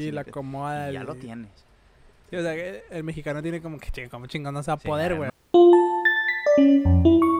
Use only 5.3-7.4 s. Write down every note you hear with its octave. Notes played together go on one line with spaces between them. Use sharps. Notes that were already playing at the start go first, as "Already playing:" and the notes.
F4
A5
A6
B6
D5
C#4
F2
E4
C#6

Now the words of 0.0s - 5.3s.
Sí, y, la te- acomoda. y ya el- lo tienes. Sí, o sea, que el mexicano tiene como que, "Chinga, como chingón no se va a Sí, poder, güey.